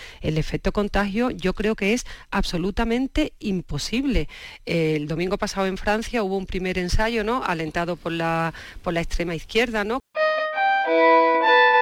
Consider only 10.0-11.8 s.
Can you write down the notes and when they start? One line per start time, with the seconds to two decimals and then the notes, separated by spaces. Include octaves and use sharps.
10.17 D#5
10.54 G5
10.86 E4 B4
11.43 B4 A5